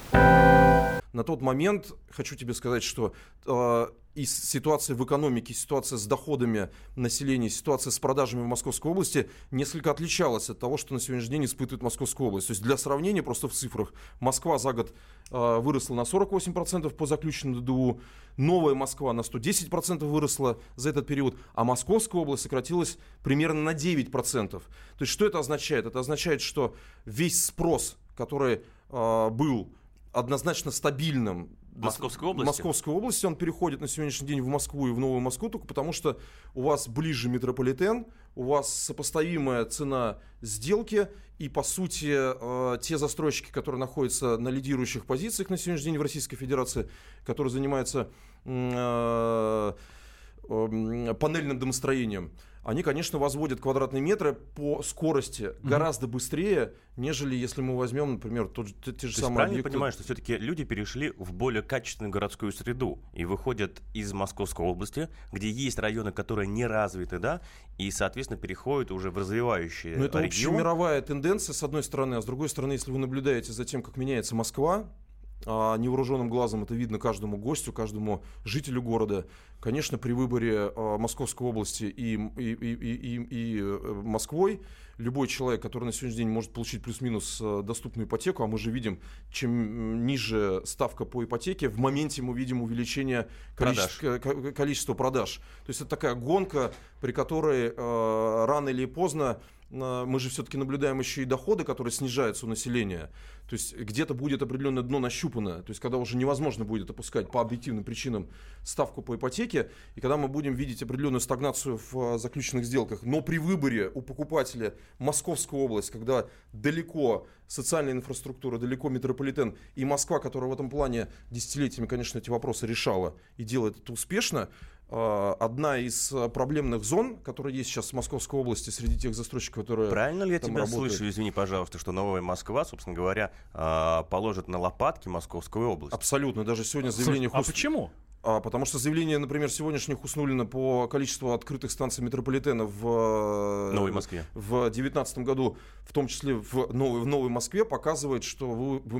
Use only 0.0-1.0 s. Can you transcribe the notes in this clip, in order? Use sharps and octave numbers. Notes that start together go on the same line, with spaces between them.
A1 C3 B4 G5